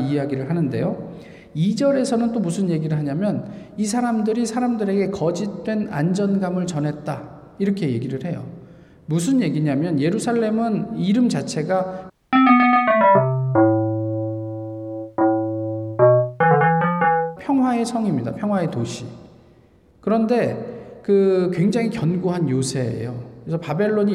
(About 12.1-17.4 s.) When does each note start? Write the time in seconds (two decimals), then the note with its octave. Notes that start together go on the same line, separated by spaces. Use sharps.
12.33 C4
12.46 B3
12.60 B3
12.73 B3
12.87 A3
13.01 G3
13.15 C3
13.55 A2
15.18 A2
15.99 B2
16.40 E3
16.51 D3
16.61 E3
16.81 F3
17.01 E3